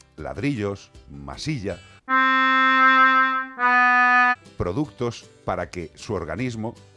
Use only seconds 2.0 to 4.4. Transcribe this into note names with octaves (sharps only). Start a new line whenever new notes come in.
C4
B3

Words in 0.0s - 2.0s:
ladrillos, masilla,